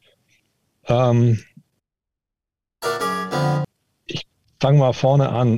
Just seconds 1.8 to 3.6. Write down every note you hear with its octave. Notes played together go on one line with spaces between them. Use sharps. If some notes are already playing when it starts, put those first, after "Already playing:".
A#2 D4 F#4 A#4 E5 A5
F#2 C#4 G#4 D6
F2 D3 F3 B3